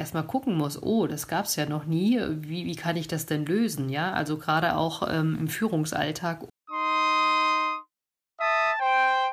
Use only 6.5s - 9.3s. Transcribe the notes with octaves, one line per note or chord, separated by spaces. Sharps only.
D#4 C6 D#6
E5 A5 D#6
C5 G5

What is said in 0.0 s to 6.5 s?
erstmal gucken muss, oh, das gab es ja noch nie, wie, wie kann ich das denn lösen? Ja, also gerade auch ähm, im Führungsalltag,